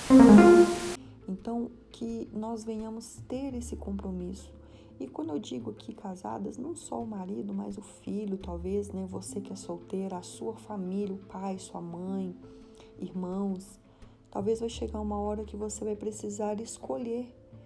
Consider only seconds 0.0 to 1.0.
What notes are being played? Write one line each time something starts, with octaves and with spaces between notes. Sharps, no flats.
C4
A#3
G#3
F4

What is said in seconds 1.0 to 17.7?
Então, que nós venhamos ter esse compromisso. E quando eu digo aqui casadas, não só o marido, mas o filho, talvez, né? Você que é solteira, a sua família, o pai, sua mãe, irmãos. Talvez vai chegar uma hora que você vai precisar escolher